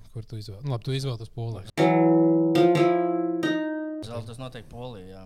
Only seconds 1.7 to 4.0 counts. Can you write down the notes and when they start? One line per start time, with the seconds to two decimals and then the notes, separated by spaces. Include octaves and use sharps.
1.77 E3 F#3
2.55 F3
2.75 F3 E4
3.43 D#4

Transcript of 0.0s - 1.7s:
Kur tu izvēlēsies? Nu, labi, tu izvēlēsies Poliju.